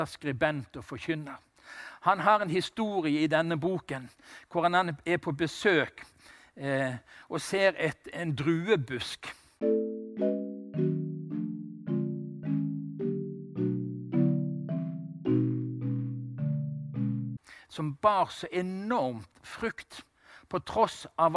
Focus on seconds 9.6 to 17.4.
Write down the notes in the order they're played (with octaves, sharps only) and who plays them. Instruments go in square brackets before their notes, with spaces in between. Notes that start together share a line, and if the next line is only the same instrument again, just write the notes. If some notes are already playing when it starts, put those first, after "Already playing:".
[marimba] A3 C4 E4 A4 D5
G#3 C#4 F#4 B4 D#5
D#3 F#3 A#3 C#4 F#4
F3 A3 D4
D3 F3 G#3 C4 F4
D#3 G#3 C#4
D3 F#3 A#3 D4 G4
B2 F#3 A3 D4 F#4
D3 F#3 B3 E4
E3 G3 C4
B2 G#3 C4 D#4 F#4
B2 G#3 C#4
D3 F3 A3
B2 G#3 C#4